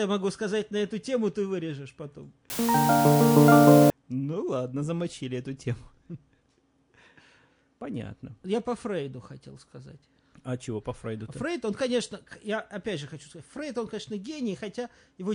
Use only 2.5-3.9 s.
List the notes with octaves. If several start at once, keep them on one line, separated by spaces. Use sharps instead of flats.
A#3
A#5
D3 G5
D4 F5
D3
A#3
D3
F5
D4 D5
D3 C5